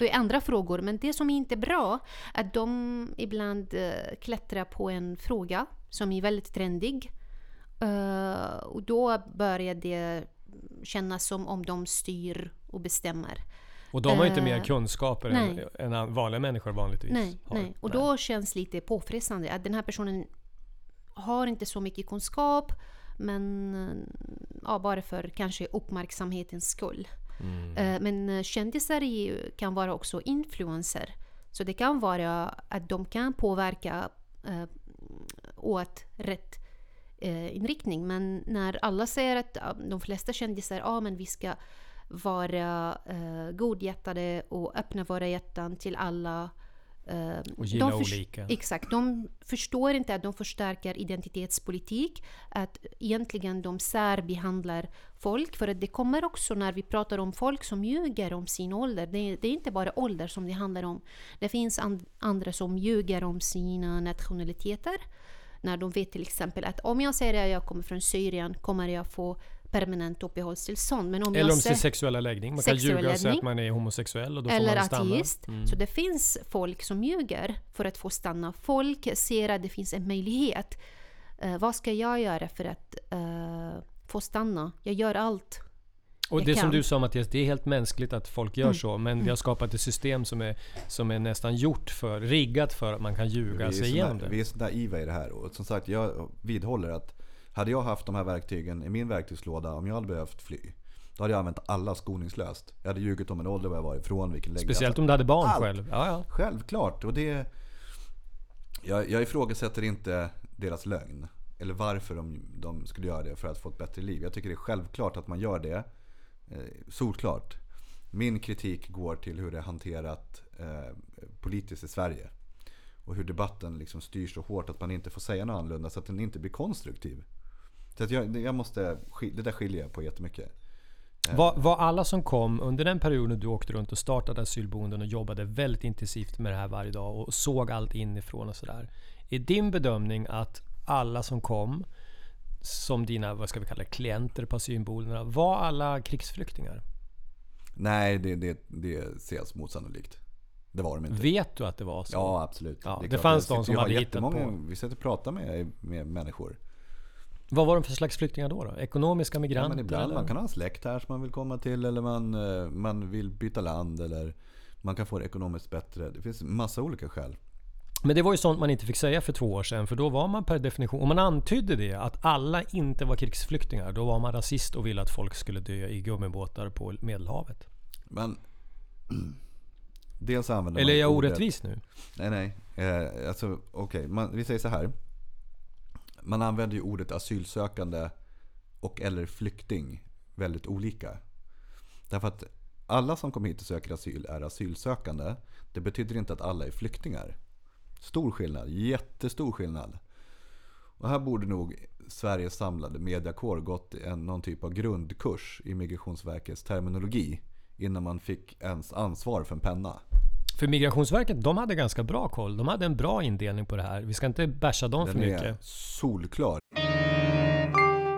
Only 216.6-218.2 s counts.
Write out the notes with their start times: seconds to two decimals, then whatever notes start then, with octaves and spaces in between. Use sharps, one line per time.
216.76 E2 D3 D#4
217.74 G4 D6 C7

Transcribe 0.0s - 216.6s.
i andra frågor. Men det som är inte bra är att de ibland uh, klättrar på en fråga som är väldigt trendig. Eh, och då börjar det kännas som om de styr och bestämmer. Och de har inte Eh, mer kunskaper än, nej. än an- vanliga människor vanligtvis Nej, har. nej. Och då känns lite påfrestande att den här personen har inte så mycket kunskap men eh, ja, bara för kanske uppmärksamhetens skull. Mm. Eh, Men eh, kändisar ju- kan vara också influencer. Så det kan vara att de kan påverka eh, åt rätt eh, inriktning. Men när alla säger att de flesta kändisar, ja men vi ska vara eh, godhjärtade och öppna våra hjärtan till alla. Eh, Och gilla de olika. Exakt. De förstår inte att de förstärker identitetspolitik. Att egentligen de särbehandlar folk. För att det kommer också när vi pratar om folk som ljuger om sin ålder. Det, det är inte bara ålder som det handlar om. Det finns an, andra som ljuger om sina nationaliteter. När de vet till exempel att om jag säger att jag kommer från Syrien kommer jag få permanent uppehållstillstånd. Men om Eller om sin sexuella läggning. Man kan ljuga och säga att man är homosexuell och då får man stanna. ateist. Mm. Så det finns folk som ljuger för att få stanna. Folk ser att det finns en möjlighet. Eh, vad ska jag göra för att eh, få stanna? Jag gör allt. Och jag det som du sa Mattias, det är helt mänskligt att folk gör Mm. så. Men vi har skapat ett system som är, som är nästan gjort för, riggat för att man kan ljuga sig igenom det. vi är så naiva i det här. Och som sagt, jag vidhåller att hade jag haft de här verktygen i min verktygslåda om jag hade behövt fly. Då hade jag använt alla skoningslöst. Jag hade ljugit om en ålder, var jag var ifrån, vilken läggning. Speciellt om du hade barn allt. själv. Ja, ja. Självklart. Och det, jag, jag ifrågasätter inte deras lögn. Eller varför de, de skulle göra det för att få ett bättre liv. Jag tycker det är självklart att man gör det. Eh, solklart. Min kritik går till hur det är hanterat eh, politiskt i Sverige. Och hur debatten liksom styrs så hårt att man inte får säga något annorlunda så att den inte blir konstruktiv. Så att jag, jag måste, det där skiljer jag på jättemycket. Eh. Var, var alla som kom under den perioden du åkte runt och startade asylboenden och jobbade väldigt intensivt med det här varje dag och såg allt inifrån och sådär. Är din bedömning att alla som kom som dina, vad ska vi kalla det, klienter på asylboendena, var alla krigsflyktingar? Nej, det, det, det ses mot Det var de inte. Vet du att det var så? Ja, absolut. Ja, det klart. fanns de som hade hittat på. Vi sitter och pratar med, med människor. Vad var de för slags flyktingar då? då? Ekonomiska Ja, migranter? men ibland eller? man kan ha en släkt här som man vill komma till eller man, eh, man vill byta land eller man kan få det ekonomiskt bättre. Det finns massa olika skäl. Men det var ju sånt man inte fick säga för två år sedan, för då var man per definition, om man antydde det, att alla inte var krigsflyktingar, då var man rasist och ville att folk skulle dö i gummibåtar på Medelhavet. Men dels använder Eller är jag ordet- orättvis nu? Nej, nej. Eh, alltså, okej. Man- Vi säger så här. Man använder ju ordet asylsökande och eller flykting väldigt olika. Därför att alla som kommer hit och söker asyl är asylsökande. Det betyder inte att alla är flyktingar. Stor skillnad. Jättestor skillnad. Och här borde nog Sveriges samlade mediakår gått en, någon typ av grundkurs i Migrationsverkets terminologi innan man fick ens ansvar för en penna. För Migrationsverket, de hade ganska bra koll. De hade en bra indelning på det här. Vi ska inte basha dem för Den är mycket. solklar.